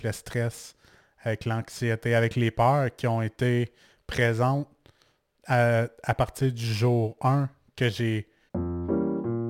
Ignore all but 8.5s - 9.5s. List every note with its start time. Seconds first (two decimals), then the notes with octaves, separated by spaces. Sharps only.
8.55 F2
8.88 E3 G3 A#3 C#4
9.24 A#2